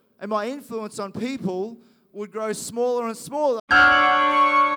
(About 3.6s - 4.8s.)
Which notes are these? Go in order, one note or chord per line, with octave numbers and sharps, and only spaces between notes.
D4 C#5 F#5 E6 F6 G6 G#6
C#6